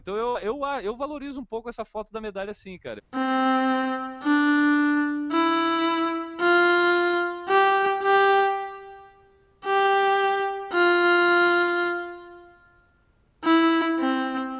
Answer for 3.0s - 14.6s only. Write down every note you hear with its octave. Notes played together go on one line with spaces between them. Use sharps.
C4
D4
E4
F4
G4
G4
G4
F4
E4
C4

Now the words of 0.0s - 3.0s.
Então eu, eu, eu valorizo um pouco essa foto da medalha assim, cara.